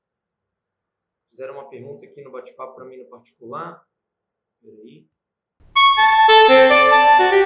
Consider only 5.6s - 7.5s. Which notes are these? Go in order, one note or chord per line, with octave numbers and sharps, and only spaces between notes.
C#6
A5
A4
C4
D5
A5
F#4
G4